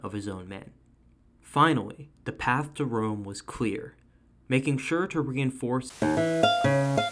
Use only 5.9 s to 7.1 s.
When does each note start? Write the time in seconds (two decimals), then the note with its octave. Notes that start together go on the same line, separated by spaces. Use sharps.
6.02 D#2
6.17 E3
6.43 F5
6.64 C#3
6.97 F5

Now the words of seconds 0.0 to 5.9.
of his own men. Finally, the path to Rome was clear. Making sure to reinforce